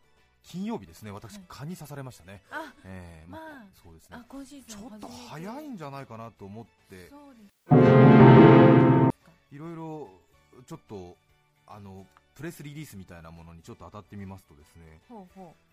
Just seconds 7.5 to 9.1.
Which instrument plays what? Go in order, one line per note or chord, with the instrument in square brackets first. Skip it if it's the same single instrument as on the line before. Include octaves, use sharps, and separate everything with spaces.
[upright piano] B2 D3 [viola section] F3 A3 C4 G#4
[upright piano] C3
B2 D3
C3 E3
C3 E3